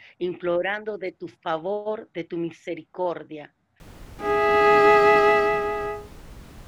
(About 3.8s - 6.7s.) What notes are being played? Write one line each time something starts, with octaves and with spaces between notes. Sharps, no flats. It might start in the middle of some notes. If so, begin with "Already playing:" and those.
G#4 E5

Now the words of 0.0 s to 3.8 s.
implorando de tu favor, de tu misericordia.